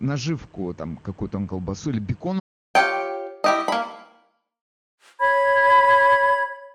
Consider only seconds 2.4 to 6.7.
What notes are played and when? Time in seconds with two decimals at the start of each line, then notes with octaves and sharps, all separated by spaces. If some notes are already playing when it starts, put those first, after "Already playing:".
2.75 F4 G4 C#5 G5
3.44 E4 G4 D#5
3.68 A#3 B5
5.19 C#5 B5 G#6